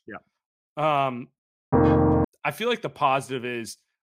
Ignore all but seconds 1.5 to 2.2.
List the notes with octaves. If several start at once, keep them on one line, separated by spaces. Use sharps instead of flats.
F1 F2 D#3 A#3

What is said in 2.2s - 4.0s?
I feel like the positive is